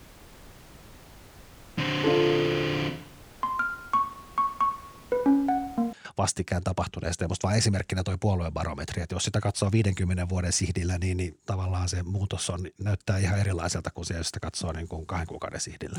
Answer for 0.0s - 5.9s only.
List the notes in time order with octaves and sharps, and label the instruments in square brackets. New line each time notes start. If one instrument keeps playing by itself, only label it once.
[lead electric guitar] D3 C4
[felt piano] D4 F4 A4
[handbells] C6
F6
C#6
C#6
C#6
B4
C#4
F#5
A#3